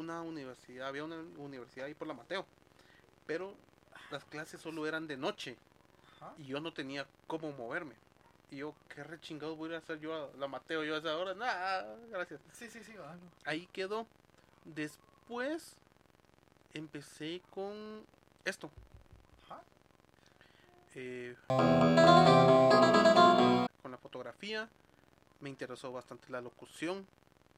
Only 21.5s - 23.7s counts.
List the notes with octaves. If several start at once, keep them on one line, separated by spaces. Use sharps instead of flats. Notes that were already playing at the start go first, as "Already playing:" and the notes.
Already playing: C3
E2
E2
E4
E2 F4
F#4
C3 G4
C3
B1 G#4
E4
G#3 E4
E4
B1 F4
B2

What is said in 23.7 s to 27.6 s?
con la fotografía. Me interesó bastante la locución.